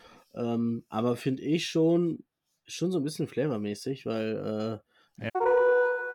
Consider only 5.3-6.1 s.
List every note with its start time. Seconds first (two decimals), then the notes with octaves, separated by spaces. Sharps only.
5.35 F#4
5.40 A#4
5.45 B4